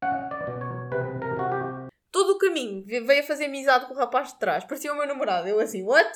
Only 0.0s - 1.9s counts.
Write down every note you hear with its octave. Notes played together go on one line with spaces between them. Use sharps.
C#4 F#5
D5
B2
C#5
C3 B4
A#4
C3 F#4
G4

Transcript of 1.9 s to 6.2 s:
Todo o caminho veio a fazer amizade com o rapaz de trás. Parecia o meu namorado. Eu assim, what?